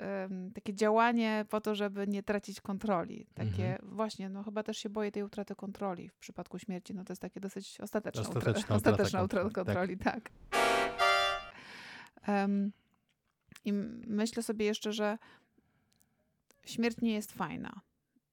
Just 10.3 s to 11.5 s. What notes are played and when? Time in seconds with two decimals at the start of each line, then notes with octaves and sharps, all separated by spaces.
10.53 C3 E3 A#3 C#4 F#4 G4
10.99 G4 D5 D#5 F5